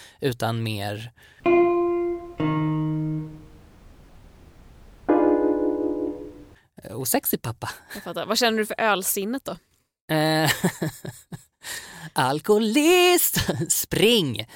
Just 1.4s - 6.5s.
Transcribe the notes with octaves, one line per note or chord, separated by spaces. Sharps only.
F4
D#3
D4 D#4 F4 G#4 B4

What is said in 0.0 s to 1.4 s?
Utan mer